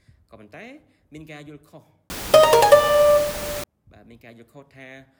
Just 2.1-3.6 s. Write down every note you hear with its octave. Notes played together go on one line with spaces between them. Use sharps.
D#5
A#5
A#4
G#5
D5